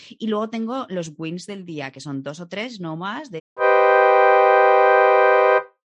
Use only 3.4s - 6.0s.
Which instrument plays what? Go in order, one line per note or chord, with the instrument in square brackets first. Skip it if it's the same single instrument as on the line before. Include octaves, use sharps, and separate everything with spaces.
[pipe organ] G4 B4 C5 D#5 G5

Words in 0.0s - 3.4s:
Y luego tengo los wins del día, que son dos o tres, no más, de